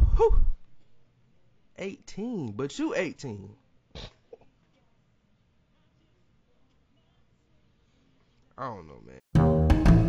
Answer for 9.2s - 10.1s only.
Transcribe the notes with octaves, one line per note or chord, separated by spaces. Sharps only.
D#2
D#4
A1 E4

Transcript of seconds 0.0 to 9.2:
Whew. 18, but you 18. I don't know, man.